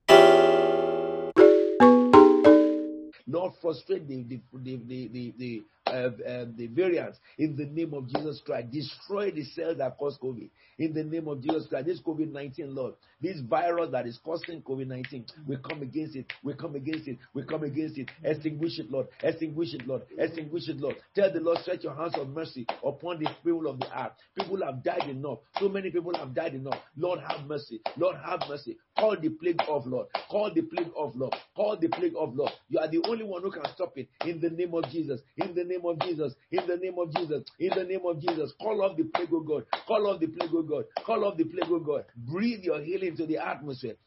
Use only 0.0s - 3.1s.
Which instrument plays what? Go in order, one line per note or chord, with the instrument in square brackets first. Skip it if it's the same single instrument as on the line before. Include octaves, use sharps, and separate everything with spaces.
[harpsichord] E2 C#4 F4 G4 E5 B5
[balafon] E4 F#4 G#4 D5
B3 B4 C#6
D#4 G4 G#4 G5 A#5 C6
D#4 A4 D5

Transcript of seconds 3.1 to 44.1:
Lord, frustrate the, the, the, the, the, uh, the variants in the name of Jesus Christ. Destroy the cells that cause COVID in the name of Jesus Christ. This COVID 19, Lord, this virus that is causing COVID 19, we come against it. We come against it. We come against it. Extinguish it, Lord. Extinguish it, Lord. Extinguish it, Lord. Tell the Lord, stretch your hands of mercy upon the people of the earth. People have died enough. So many people have died enough. Lord, have mercy. Lord, have mercy. Call the plague of Lord. Call the plague of Lord. Call the plague of Lord. You are the only one who can stop it in the name of Jesus. In the name name of Jesus. In the name of Jesus. In the name of Jesus. Call off the plague of God. Call off the plague of God. Call off the plague of God. Breathe your healing to the atmosphere.